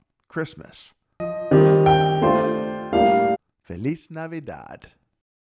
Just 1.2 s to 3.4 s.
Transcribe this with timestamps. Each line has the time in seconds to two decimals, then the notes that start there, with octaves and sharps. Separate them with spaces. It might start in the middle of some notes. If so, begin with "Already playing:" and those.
Already playing: F3 D#5
1.51 D#3 G3 C4 G4
1.86 G5
2.22 A3 D4 F4 C5
2.92 A2 G3 A#3 D4 F5